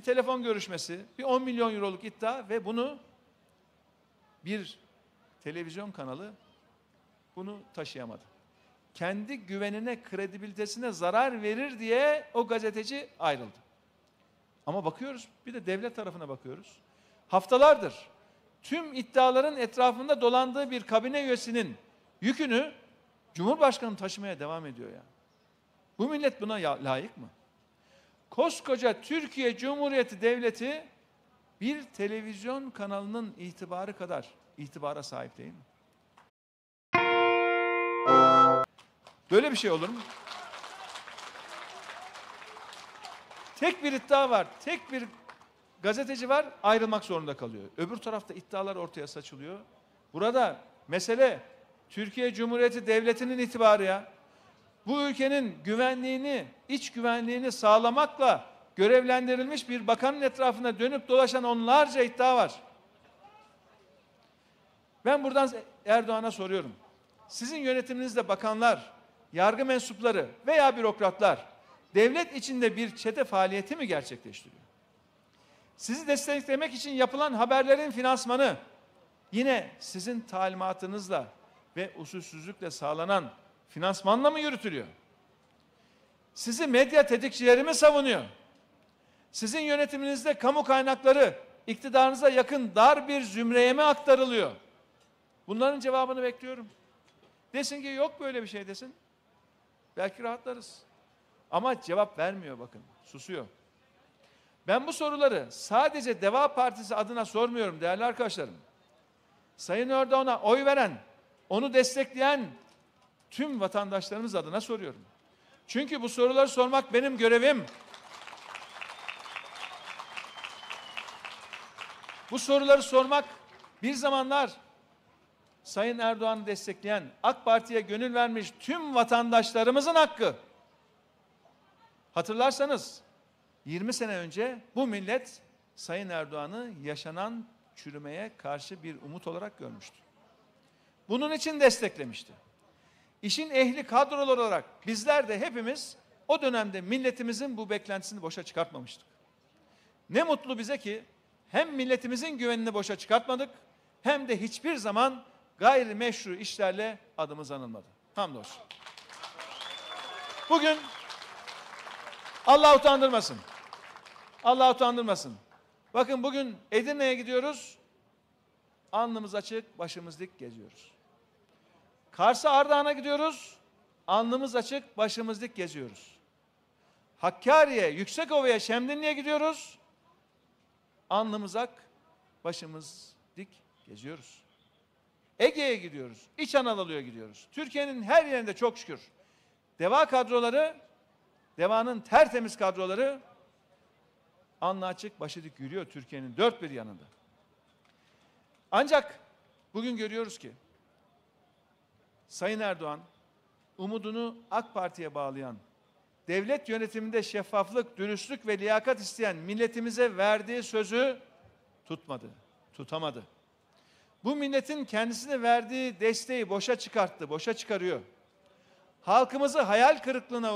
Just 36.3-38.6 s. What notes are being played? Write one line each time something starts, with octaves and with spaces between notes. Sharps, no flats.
F4 A#4
C3 E3 E5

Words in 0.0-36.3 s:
telefon görüşmesi, bir 10 milyon euroluk iddia ve bunu bir televizyon kanalı bunu taşıyamadı. Kendi güvenine, kredibilitesine zarar verir diye o gazeteci ayrıldı. Ama bakıyoruz, bir de devlet tarafına bakıyoruz. Haftalardır tüm iddiaların etrafında dolandığı bir kabine üyesinin yükünü Cumhurbaşkanı taşımaya devam ediyor ya. Bu millet buna layık mı? Koskoca Türkiye Cumhuriyeti Devleti bir televizyon kanalının itibarı kadar itibara sahip değil mi?